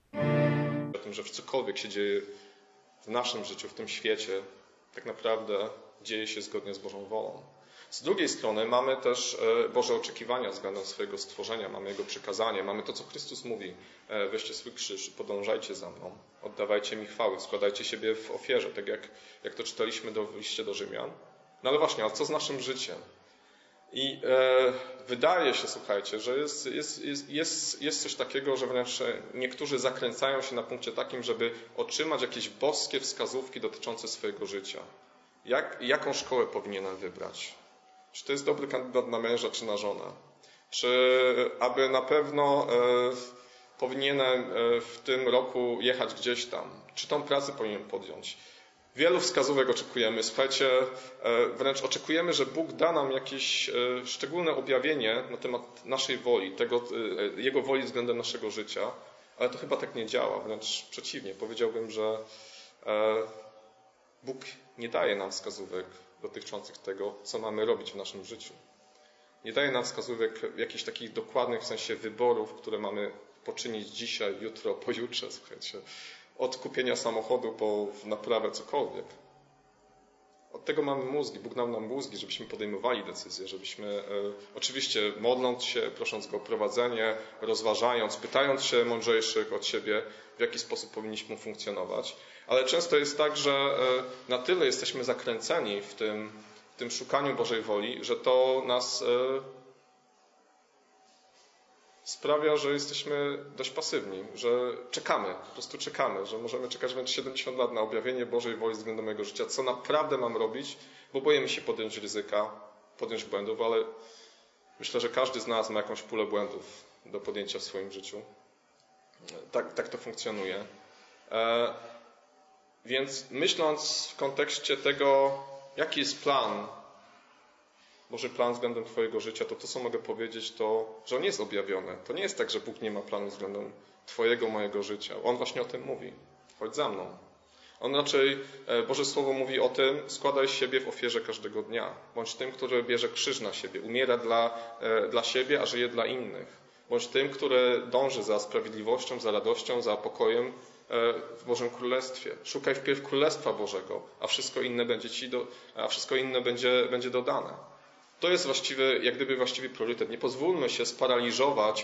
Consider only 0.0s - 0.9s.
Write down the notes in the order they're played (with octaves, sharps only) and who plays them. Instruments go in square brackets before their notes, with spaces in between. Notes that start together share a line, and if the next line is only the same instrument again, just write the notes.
[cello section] A#2 D3 E3 D4